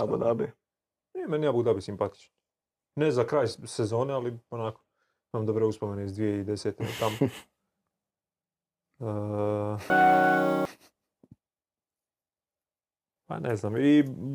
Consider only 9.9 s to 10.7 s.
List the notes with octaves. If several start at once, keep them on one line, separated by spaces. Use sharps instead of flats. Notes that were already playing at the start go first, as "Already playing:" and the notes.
Already playing: D#3 F#3 C#4 F#5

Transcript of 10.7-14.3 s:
Pa ne znam, i